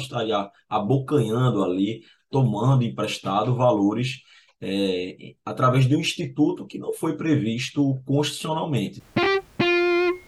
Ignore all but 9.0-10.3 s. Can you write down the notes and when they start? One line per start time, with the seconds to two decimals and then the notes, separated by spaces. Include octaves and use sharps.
9.18 F4
9.23 G4
9.61 F4